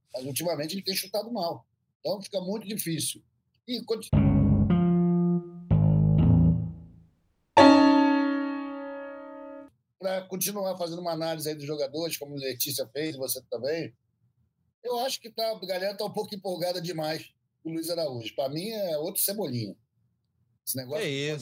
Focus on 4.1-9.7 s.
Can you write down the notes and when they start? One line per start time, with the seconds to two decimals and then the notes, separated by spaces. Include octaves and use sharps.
4.13 G1 C#2 C#3
4.70 F3
5.70 G#1
6.18 A1 E2
7.57 C#4 D#4 C#5 A5